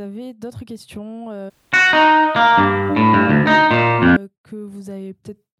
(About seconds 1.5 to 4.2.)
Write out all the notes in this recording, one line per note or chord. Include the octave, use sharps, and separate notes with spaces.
F#4
D#4
A#3
G2
A2
G2
D2
D#4
A#2
F2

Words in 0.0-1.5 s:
avez d'autres questions